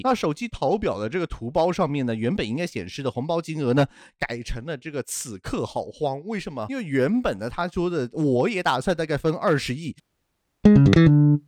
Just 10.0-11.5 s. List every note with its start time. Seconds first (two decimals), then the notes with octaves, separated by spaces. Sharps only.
10.65 G#3
10.76 C#3
10.86 G2
10.96 E3
11.06 D3